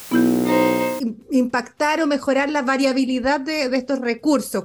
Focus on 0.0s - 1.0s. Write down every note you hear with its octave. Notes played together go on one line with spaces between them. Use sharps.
B1 B3 E4 G6
D#4 C5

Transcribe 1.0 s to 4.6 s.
impactar o mejorar la variabilidad de, estos recursos.